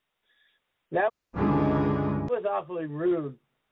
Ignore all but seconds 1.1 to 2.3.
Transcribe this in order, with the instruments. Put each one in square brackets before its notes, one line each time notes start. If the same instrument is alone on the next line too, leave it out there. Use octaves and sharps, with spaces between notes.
[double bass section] C#2 G2 D3 E3 G#3